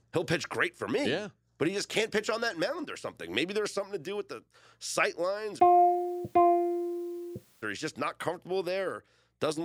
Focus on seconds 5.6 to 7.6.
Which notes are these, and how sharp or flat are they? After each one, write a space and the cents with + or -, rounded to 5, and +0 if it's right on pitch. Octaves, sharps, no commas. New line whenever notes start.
F4 +20
F4 -10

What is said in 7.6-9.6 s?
or he's just not comfortable there or doesn't